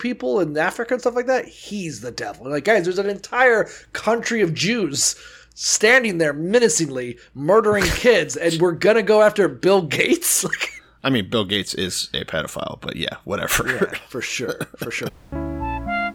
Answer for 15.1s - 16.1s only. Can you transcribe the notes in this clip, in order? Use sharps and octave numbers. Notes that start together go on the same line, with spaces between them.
D2 C#4 E4
A#1 A5
G#3 F5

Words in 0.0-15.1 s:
people in Africa and stuff like that. He's the devil. Like guys, there's an entire country of Jews standing there menacingly murdering kids, and we're gonna go after Bill Gates. Like, I mean, Bill Gates is a pedophile, but yeah, whatever. yeah, for sure, for sure.